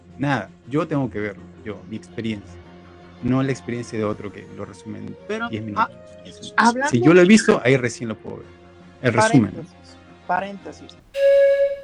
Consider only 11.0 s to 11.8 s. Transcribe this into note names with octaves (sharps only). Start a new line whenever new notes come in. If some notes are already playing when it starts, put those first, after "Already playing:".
C#5